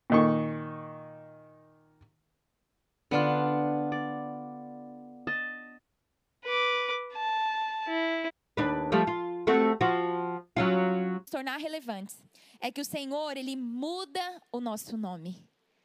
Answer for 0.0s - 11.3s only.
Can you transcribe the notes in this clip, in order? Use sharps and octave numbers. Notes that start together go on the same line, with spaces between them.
A#2 D#3 C#6
D3 B3 D4 F4
D5
D#5 A5
B4 D6
A5
E4
D#2 D4 B4
F3 G3 A3
F4
A3 C4 F#4
F3 F#4
F#3 C#4 F4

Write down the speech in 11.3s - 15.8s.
tornar relevantes, é que o Senhor, Ele muda o nosso nome.